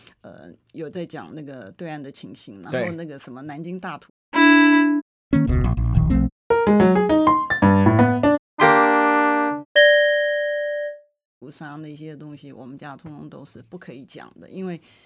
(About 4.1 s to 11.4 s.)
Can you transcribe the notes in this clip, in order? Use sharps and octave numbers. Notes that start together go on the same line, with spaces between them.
D4 E4
D#3 A#3 C#4
E1 C#2 B2
A#1
A#1
D1 A#1 D#3
B1 F3 A3 C4
A#4
G#3
F#3
G#4
D#4
C6
A6
G2
A2
B3
D4
A#3 D4 G4 C6
D5 G#6 A#6 G7